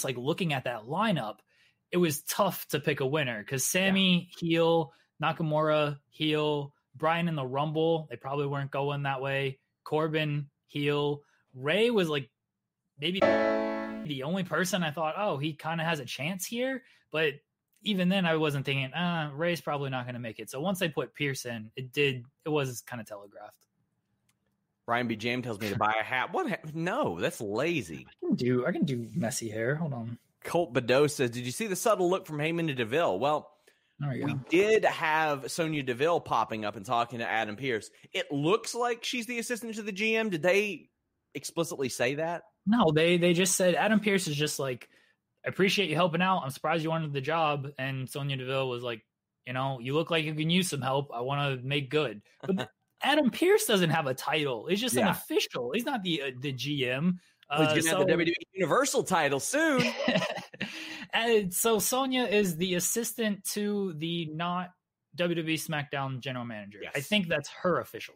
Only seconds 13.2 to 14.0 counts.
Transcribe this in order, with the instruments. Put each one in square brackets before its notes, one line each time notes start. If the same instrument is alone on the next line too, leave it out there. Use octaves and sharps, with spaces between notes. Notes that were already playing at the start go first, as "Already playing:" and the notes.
[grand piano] A3 C#4 E4 A4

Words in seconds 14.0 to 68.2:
the only person I thought, oh, he kind of has a chance here, but even then I wasn't thinking, uh, Ray's probably not going to make it. So once they put Pearson, it did, it was kind of telegraphed. Ryan B. Jam tells me to buy a hat. What? Ha- no, that's lazy. I can do, I can do messy hair. Hold on. Colt Badeau says, Did you see the subtle look from Heyman to DeVille? Well, oh, we go. did have Sonya Deville popping up and talking to Adam Pearce. It looks like she's the assistant to the GM. Did they explicitly say that? No, they they just said Adam Pearce is just like, I appreciate you helping out. I'm surprised you wanted the job. And Sonya Deville was like, you know, you look like you can use some help. I want to make good. But Adam Pearce doesn't have a title. He's just an official. He's not the uh, the GM. Uh, he's going to have the WWE Universal title soon. and so Sonya is the assistant to the not WWE SmackDown general manager. Yes. I think that's her official